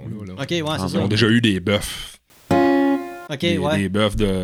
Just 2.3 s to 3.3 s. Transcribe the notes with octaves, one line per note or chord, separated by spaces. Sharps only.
C#4 F4